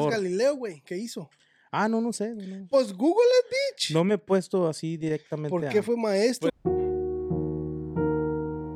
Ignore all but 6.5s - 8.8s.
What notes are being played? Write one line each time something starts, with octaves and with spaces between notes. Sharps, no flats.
D#2 D#3 F#4
D#2 D#3
D#2 D#3 A#4